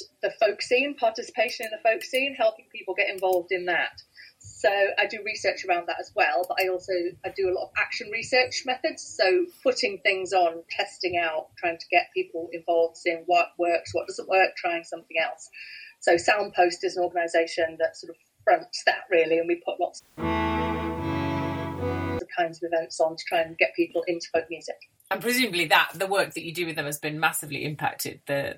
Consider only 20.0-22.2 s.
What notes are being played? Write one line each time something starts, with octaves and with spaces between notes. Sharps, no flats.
E2 E3 A3
F#2 C#3 E3 A3 E4
F#2 E3 B3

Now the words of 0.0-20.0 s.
the folk scene, participation in the folk scene, helping people get involved in that. So I do research around that as well, but I also I do a lot of action research methods. So putting things on, testing out, trying to get people involved, seeing what works, what doesn't work, trying something else. So Soundpost is an organisation that sort of fronts that really, and we put lots